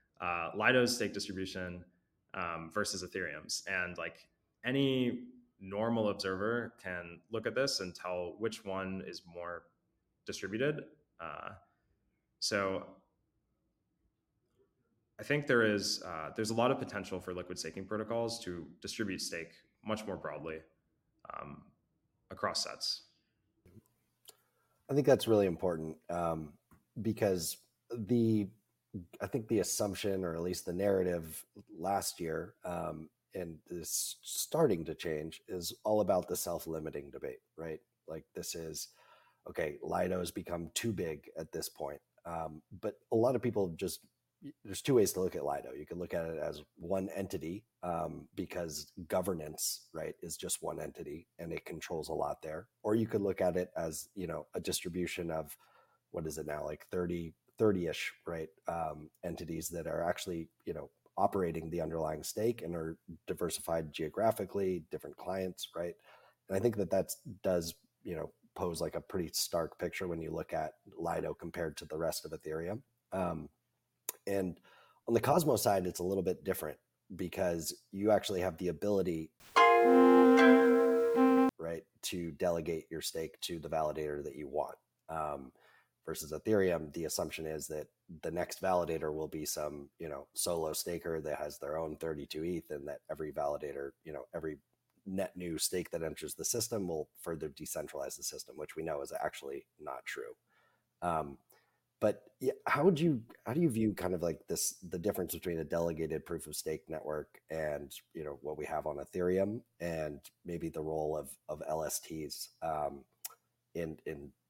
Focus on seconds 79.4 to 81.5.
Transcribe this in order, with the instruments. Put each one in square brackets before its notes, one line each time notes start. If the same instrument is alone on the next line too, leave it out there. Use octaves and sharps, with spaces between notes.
[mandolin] F4 G#4 C6 [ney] A#4
[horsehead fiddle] C4
[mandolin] E4 C5
[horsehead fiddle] C4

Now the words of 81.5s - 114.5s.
right, to delegate your stake to the validator that you want. Um, versus Ethereum, the assumption is that the next validator will be some, you know, solo staker that has their own 32 ETH, and that every validator, you know, every net new stake that enters the system will further decentralize the system, which we know is actually not true. Um, but how would you how do you view kind of like this the difference between a delegated proof of stake network and you know what we have on Ethereum and maybe the role of of LSTs um, in in